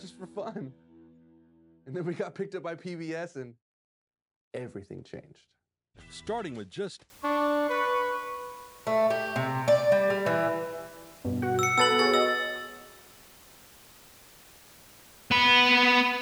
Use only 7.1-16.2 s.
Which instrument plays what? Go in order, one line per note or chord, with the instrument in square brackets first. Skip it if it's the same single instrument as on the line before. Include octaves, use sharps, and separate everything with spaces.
[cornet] D4 [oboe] C#6
[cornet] B4
[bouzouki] A3
G4
C3
D5
G3
G3
E3
[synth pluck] G2 B2
F#4 F#5
[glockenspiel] E6 C#7
[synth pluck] B3 A4 B4 [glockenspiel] E6 A6 F#7
[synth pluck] F#4 G#4 C#5 [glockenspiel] A6
[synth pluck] D#5 [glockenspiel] E6
[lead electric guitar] B3 B5